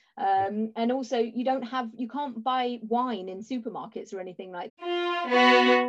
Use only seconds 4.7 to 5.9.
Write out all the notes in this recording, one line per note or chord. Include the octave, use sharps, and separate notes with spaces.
F4
B3 F#4